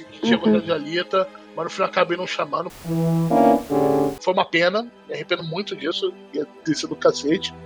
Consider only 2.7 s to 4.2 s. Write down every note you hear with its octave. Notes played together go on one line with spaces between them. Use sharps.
E3
D#3 A#3 B3 C#4 D4 E4
A2 D3 C#4 D4 G4 G#4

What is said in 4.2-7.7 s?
Foi uma pena, me arrependo muito disso, ia ter sido do cacete.